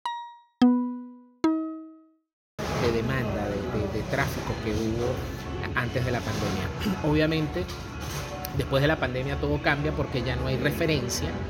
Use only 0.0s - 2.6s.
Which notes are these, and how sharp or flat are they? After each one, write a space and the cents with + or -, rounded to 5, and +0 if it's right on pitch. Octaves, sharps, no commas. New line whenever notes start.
A#5 +30
B3 +0
D#4 +40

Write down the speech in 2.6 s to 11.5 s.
de demanda, de, tráfico que hubo antes de la pandemia. Obviamente, después de la pandemia todo cambia porque ya no hay referencia,